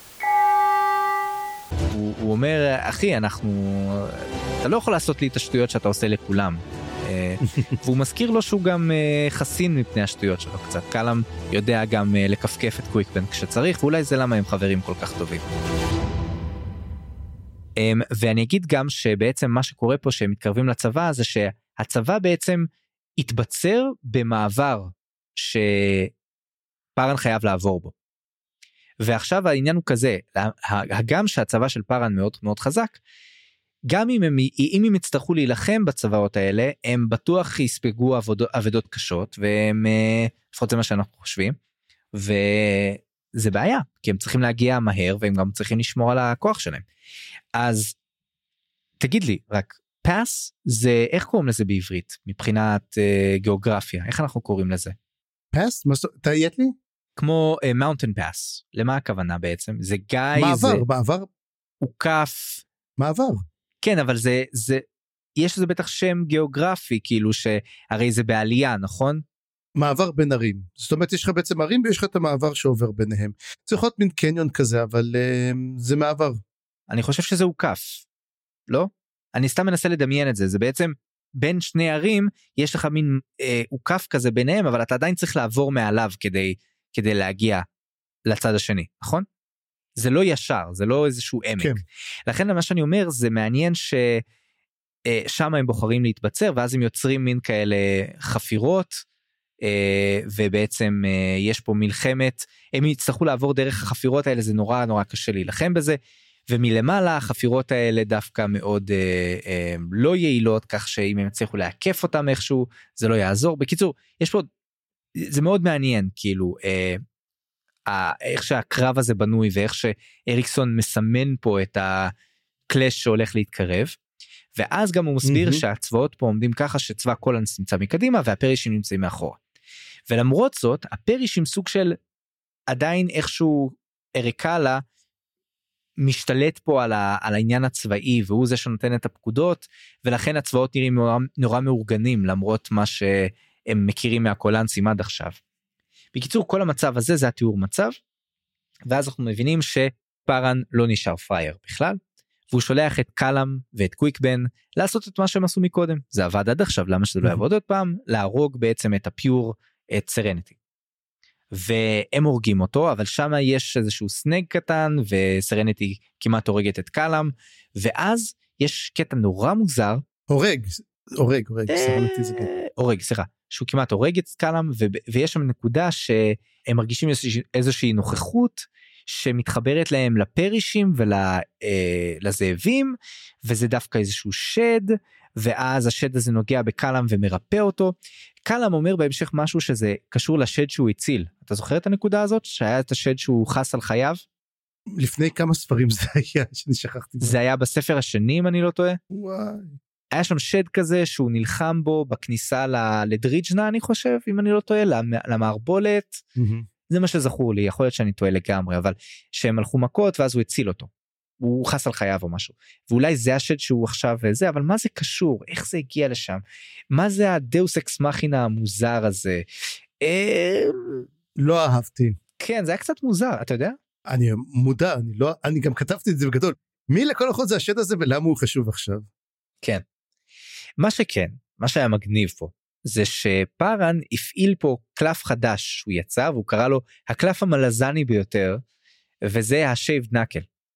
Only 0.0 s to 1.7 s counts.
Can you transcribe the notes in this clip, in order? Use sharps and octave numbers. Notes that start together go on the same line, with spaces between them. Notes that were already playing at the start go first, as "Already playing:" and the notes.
G4 G#5 B6 C#7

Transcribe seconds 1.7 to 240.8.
הוא, הוא אומר אחי אנחנו אתה לא יכול לעשות לי את השטויות שאתה עושה לכולם. והוא מזכיר לו שהוא גם חסין מפני השטויות שלו קצת קאלאם יודע גם לכפכף את קוויקבן כשצריך ואולי זה למה הם חברים כל כך טובים. ואני אגיד גם שבעצם מה שקורה פה שהם מתקרבים לצבא זה שהצבא בעצם התבצר במעבר שפארן חייב לעבור בו. ועכשיו העניין הוא כזה הגם שהצבא של פארן מאוד מאוד חזק גם אם הם אם הם יצטרכו להילחם בצבאות האלה הם בטוח יספגו עבודות אבדות קשות והם לפחות זה מה שאנחנו חושבים. וזה בעיה כי הם צריכים להגיע מהר והם גם צריכים לשמור על הכוח שלהם. אז תגיד לי רק pass זה איך קוראים לזה בעברית מבחינת uh, גיאוגרפיה איך אנחנו קוראים לזה. pass? תהיית לי? כמו mountain uh, pass למה הכוונה בעצם זה גיא מעבר זה מעבר הוקף מעבר כן אבל זה זה יש לזה בטח שם גיאוגרפי כאילו שהרי זה בעלייה נכון? מעבר בין ערים זאת אומרת יש לך בעצם ערים ויש לך את המעבר שעובר ביניהם יכול להיות מין קניון כזה אבל uh, זה מעבר. אני חושב שזה הוקף. לא? אני סתם מנסה לדמיין את זה זה בעצם בין שני ערים יש לך מין הוקף אה, כזה ביניהם אבל אתה עדיין צריך לעבור מעליו כדי כדי להגיע לצד השני נכון? זה לא ישר זה לא איזשהו עמק כן. לכן מה שאני אומר זה מעניין ששם הם בוחרים להתבצר ואז הם יוצרים מין כאלה חפירות אה, ובעצם אה, יש פה מלחמת הם יצטרכו לעבור דרך החפירות האלה זה נורא נורא קשה להילחם בזה ומלמעלה החפירות האלה דווקא מאוד אה, אה, לא יעילות כך שאם הם יצליחו לעקף אותם איכשהו זה לא יעזור בקיצור יש פה זה מאוד מעניין כאילו אה, איך שהקרב הזה בנוי ואיך שאריקסון מסמן פה את הקלאש שהולך להתקרב. ואז גם הוא מסביר mm-hmm. שהצבאות פה עומדים ככה שצבא קולנס נמצא מקדימה והפרישים נמצאים מאחורה. ולמרות זאת הפרישים סוג של עדיין איכשהו אריקלה משתלט פה על, ה, על העניין הצבאי והוא זה שנותן את הפקודות ולכן הצבאות נראים נורא, נורא מאורגנים למרות מה שהם מכירים מהקולנסים עד עכשיו. בקיצור כל המצב הזה זה התיאור מצב ואז אנחנו מבינים שפארן לא נשאר פרייר בכלל והוא שולח את קאלאם ואת קוויקבן לעשות את מה שהם עשו מקודם. זה עבד עד עכשיו למה שזה לא יעבוד עוד פעם? להרוג בעצם את הפיור את סרנטי. והם הורגים אותו אבל שם יש איזשהו סנג קטן וסרנטי כמעט הורגת את קאלאם ואז יש קטע נורא מוזר. הורג הורג הורג אה, הורג סליחה שהוא כמעט הורג את קאלאם ויש שם נקודה שהם מרגישים איזושהי נוכחות שמתחברת להם לפרישים ולזאבים אה, וזה דווקא איזשהו שד ואז השד הזה נוגע בקלאם ומרפא אותו. קלאם אומר בהמשך משהו שזה קשור לשד שהוא הציל אתה זוכר את הנקודה הזאת שהיה את השד שהוא חס על חייו? לפני כמה ספרים זה היה שאני שכחתי זה היה בספר השני אם אני לא טועה. וואי. היה שם שד כזה שהוא נלחם בו בכניסה לדריג'נה אני חושב אם אני לא טועה למערבולת. Mm-hmm. זה מה שזכור לי יכול להיות שאני טועה לגמרי אבל שהם הלכו מכות ואז הוא הציל אותו. הוא חס על חייו או משהו ואולי זה השד שהוא עכשיו זה אבל מה זה קשור איך זה הגיע לשם מה זה הדאוס אקס מכינה המוזר הזה. לא אהבתי. כן זה היה קצת מוזר אתה יודע אני מודע אני לא אני גם כתבתי את זה בגדול מי לכל הרוחות זה השד הזה ולמה הוא חשוב עכשיו. כן. מה שכן מה שהיה מגניב פה זה שפארן הפעיל פה קלף חדש שהוא יצא והוא קרא לו הקלף המלזני ביותר וזה ה shaved knuckle.